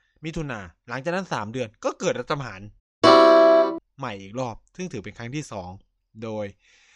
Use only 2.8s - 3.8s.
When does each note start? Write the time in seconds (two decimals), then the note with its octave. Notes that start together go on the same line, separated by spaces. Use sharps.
3.04 G3 C4 E4 F#4